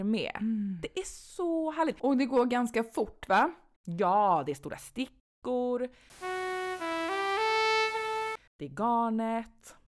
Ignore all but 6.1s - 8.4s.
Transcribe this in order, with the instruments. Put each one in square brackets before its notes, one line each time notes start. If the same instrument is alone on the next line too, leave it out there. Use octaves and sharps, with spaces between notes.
[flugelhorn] F#4
E4
G4
A4
A4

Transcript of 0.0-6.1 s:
med. Mm. Det är så härligt. Och det går ganska fort va? Ja, det är stora stickor,